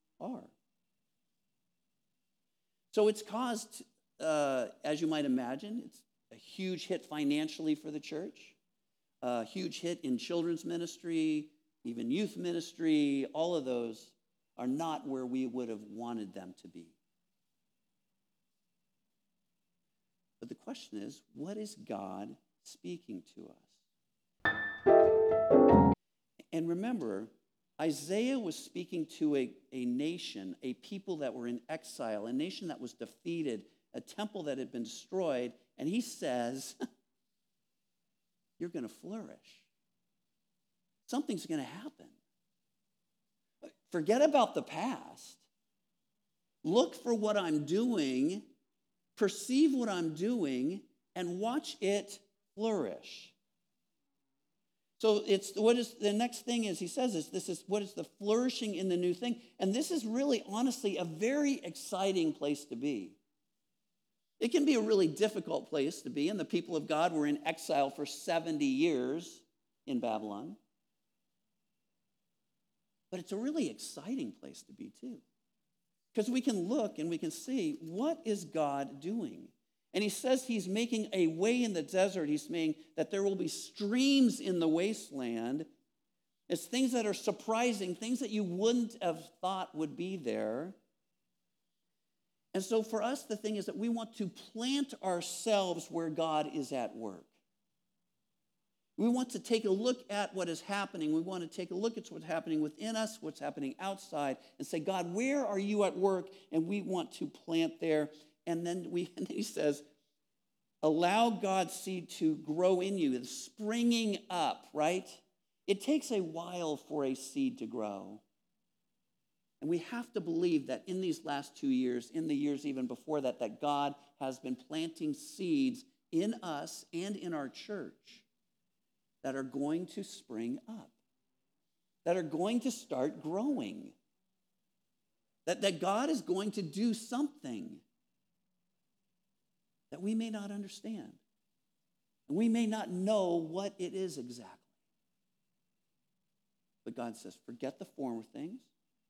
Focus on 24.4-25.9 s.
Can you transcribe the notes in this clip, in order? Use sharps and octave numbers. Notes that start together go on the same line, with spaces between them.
A6
F4 G4 A4 D#5 E5
A4
E5
C4 D4 F4 G#4 A#4 C#5
E1 C#3 F#3 F5 A#5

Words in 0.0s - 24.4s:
are. So it's caused, uh, as you might imagine, it's a huge hit financially for the church, a huge hit in children's ministry, even youth ministry. All of those are not where we would have wanted them to be. But the question is, what is God speaking to us?